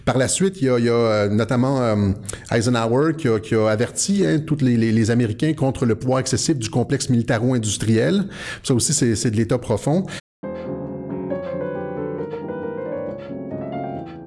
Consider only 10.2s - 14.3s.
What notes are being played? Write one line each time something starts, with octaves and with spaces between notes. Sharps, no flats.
E1 C5
D2 C#3 F#3
E1
D2 C#3 F#3
F2 C#5
C5
D3 F#3
B4
F2 G4
D3 F#3 A4
G#1 A#4
A#4
G2 E3 G3 A#3
B4
G#1 A#4
C5
G2 E3 G3 A#3 D5
C#5
C#2
C#3 F#3 A3 C4
C#2 D#5
E5
C#3 F#3 A3 C4 F5
G5
E2